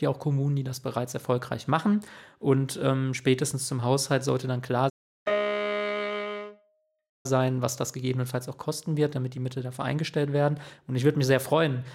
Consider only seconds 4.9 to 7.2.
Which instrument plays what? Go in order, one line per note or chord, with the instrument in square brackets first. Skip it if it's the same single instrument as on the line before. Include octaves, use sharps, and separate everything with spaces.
[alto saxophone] G#3 [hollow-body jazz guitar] D#5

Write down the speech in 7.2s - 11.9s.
sein, was das gegebenenfalls auch kosten wird, damit die Mittel dafür eingestellt werden. Und ich würde mich sehr freuen,